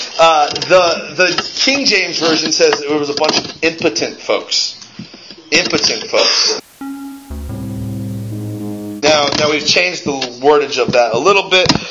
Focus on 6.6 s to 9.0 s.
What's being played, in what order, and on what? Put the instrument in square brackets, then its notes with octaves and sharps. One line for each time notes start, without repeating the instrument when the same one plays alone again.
[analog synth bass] C#4
D2
[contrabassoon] C2 [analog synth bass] A2
[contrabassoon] G#2
G#2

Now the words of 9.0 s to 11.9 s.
Now now we've changed the wordage of that a little bit.